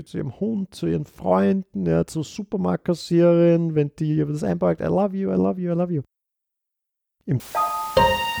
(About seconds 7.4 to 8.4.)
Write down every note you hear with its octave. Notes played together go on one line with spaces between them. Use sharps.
F5 A5 D#6
C5 A#5